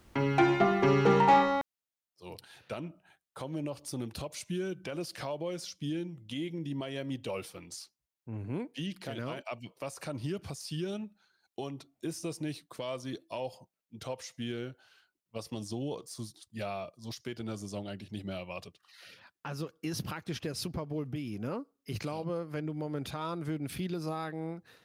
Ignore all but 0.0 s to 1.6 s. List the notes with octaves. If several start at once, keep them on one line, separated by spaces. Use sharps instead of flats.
C#3
F4 G5
G3 F5
C#3 G4
G3 A#4
A#5
C#4 G#5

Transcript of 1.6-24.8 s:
So, dann kommen wir noch zu einem Topspiel. Dallas Cowboys spielen gegen die Miami Dolphins. Mhm, Wie kann, genau. was kann hier passieren? Und ist das nicht quasi auch ein Topspiel, was man so zu, ja, so spät in der Saison eigentlich nicht mehr erwartet? Also ist praktisch der Super Bowl B, ne? Ich glaube, wenn du momentan würden viele sagen,